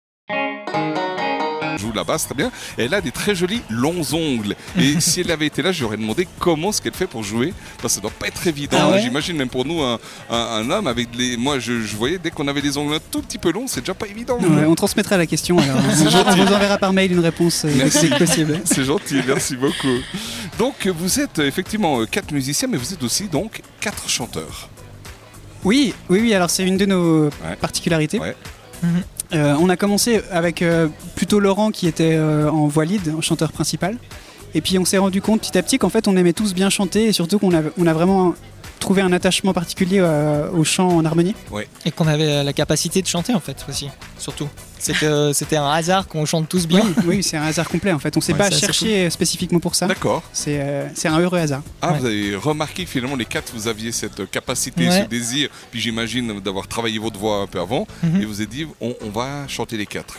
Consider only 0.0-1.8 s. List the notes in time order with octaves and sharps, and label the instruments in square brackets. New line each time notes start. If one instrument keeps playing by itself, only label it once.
[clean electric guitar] G#3 C#4
[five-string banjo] F#4
[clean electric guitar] D#3 [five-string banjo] G#3 G#4
[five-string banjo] F#3 F#4
[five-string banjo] D#3 D#4 [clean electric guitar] G#3 C#4
[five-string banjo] D#3 D#4
[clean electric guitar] D#3 [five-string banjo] C#4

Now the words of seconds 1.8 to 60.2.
joue la basse très bien. Et elle a des très jolis longs ongles. Et si elle avait été là, j'aurais demandé comment ce qu'elle fait pour jouer, parce que ça doit pas être évident. Ah J'imagine même pour nous un, un homme avec moi, je, voyais dès qu'on avait des ongles un tout petit peu longs, c'est déjà pas évident. on transmettra la question. Alors. on vous enverra par mail une réponse euh, c'est possible. C'est gentil, merci beaucoup. Donc, vous êtes effectivement euh, quatre musiciens, mais vous êtes aussi donc quatre chanteurs. Oui, oui, oui. Alors, c'est une de nos particularités. Euh, on a commencé avec plutôt Laurent qui était en voix lead, en chanteur principal. Et puis on s'est rendu compte petit à petit qu'en fait on aimait tous bien chanter et surtout qu'on on a vraiment trouver un attachement particulier euh, au chant en harmonie. Et qu'on avait la capacité de chanter en fait aussi, surtout. C'est que c'était un hasard qu'on chante tous bien. Oui, c'est un hasard complet en fait. On ne s'est pas cherché spécifiquement pour ça. D'accord. Euh, c'est un heureux hasard. Ah, vous avez remarqué que finalement les quatre, vous aviez cette capacité, ce désir, puis j'imagine d'avoir travaillé votre voix un peu avant, mhm. et vous avez dit on, va chanter les quatre.